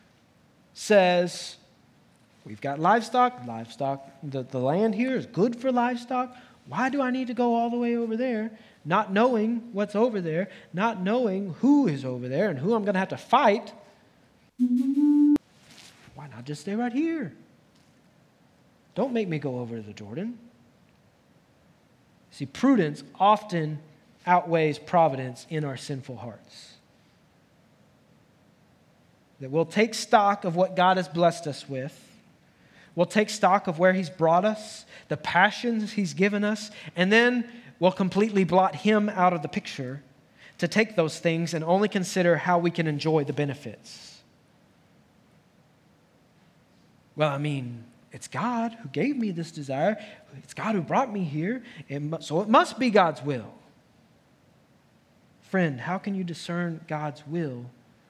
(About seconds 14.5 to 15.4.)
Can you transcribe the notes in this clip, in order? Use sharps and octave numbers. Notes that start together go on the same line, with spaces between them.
B3
C#4
D4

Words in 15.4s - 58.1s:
why not just stay right here? Don't make me go over to the Jordan. See, prudence often outweighs providence in our sinful hearts. That we'll take stock of what God has blessed us with. We'll take stock of where He's brought us, the passions He's given us, and then will completely blot him out of the picture to take those things and only consider how we can enjoy the benefits. Well, I mean, it's God who gave me this desire. It's God who brought me here. It so it must be God's will. Friend, how can you discern God's will